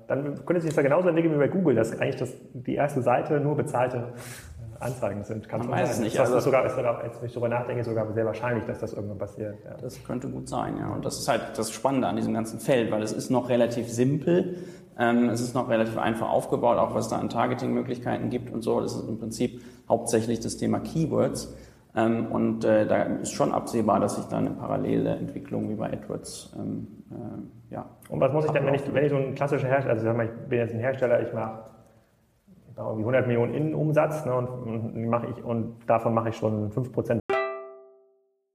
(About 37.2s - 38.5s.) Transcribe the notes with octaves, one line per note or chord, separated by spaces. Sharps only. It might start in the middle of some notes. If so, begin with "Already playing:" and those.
G4 E5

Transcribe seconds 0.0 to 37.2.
Dann könnte sich das ja genauso entwickeln wie bei Google, dass eigentlich das, die erste Seite nur bezahlte äh, Anzeigen sind. Kann Man weiß es nicht. Das also, ist sogar, ist sogar, wenn ich darüber nachdenke, sogar sehr wahrscheinlich, dass das irgendwann passiert. Ja. Das könnte gut sein, ja. Und das ist halt das Spannende an diesem ganzen Feld, weil es ist noch relativ simpel. Ähm, es ist noch relativ einfach aufgebaut, auch was da an Targeting-Möglichkeiten gibt und so. Das ist im Prinzip hauptsächlich das Thema Keywords. Ähm, und äh, da ist schon absehbar, dass sich da eine parallele Entwicklung wie bei AdWords ähm, äh, ja. Und was muss ich denn, wenn ich, wenn ich so ein klassischer Hersteller, also ich bin jetzt ein Hersteller, ich mache irgendwie 100 Millionen Innenumsatz ne, und, und, mache ich, und davon mache ich schon 5%